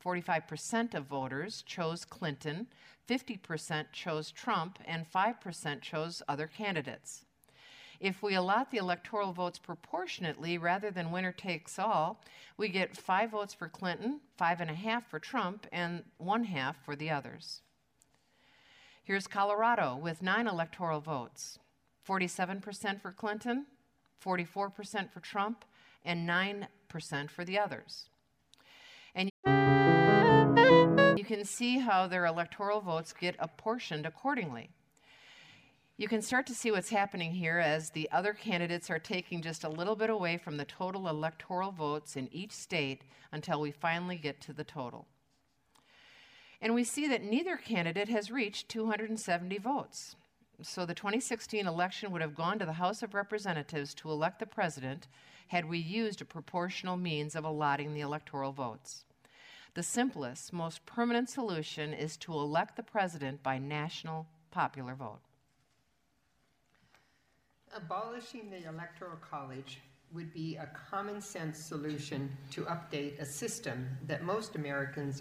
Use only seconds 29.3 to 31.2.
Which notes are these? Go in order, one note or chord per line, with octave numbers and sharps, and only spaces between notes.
C#3 G4
C#3
E3
G#3
A#4
C#3 A4
C#3
A#4
C5
E3 B4
G#3
C#5